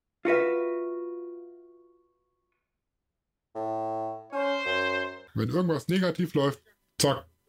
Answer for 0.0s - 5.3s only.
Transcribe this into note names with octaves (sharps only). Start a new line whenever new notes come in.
F4 F#4 B4 E5
A2
C#4 C5
F#2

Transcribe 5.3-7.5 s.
Wenn irgendwas negativ läuft, zack,